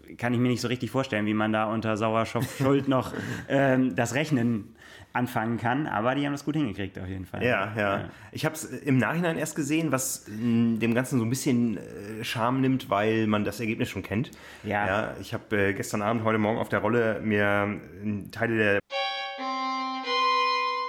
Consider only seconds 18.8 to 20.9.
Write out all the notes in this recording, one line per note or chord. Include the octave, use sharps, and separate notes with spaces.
C#5 G5
C4
B4 C6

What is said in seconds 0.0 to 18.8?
kann ich mir nicht so richtig vorstellen, wie man da unter Sauerstoffschuld noch ähm, das Rechnen anfangen kann, aber die haben das gut hingekriegt auf jeden Fall. Ja, ja. Ich habe es im Nachhinein erst gesehen, was mh, dem Ganzen so ein bisschen äh, Charme nimmt, weil man das Ergebnis schon kennt. Ja. ja ich habe äh, gestern Abend, heute Morgen auf der Rolle mir äh, Teile der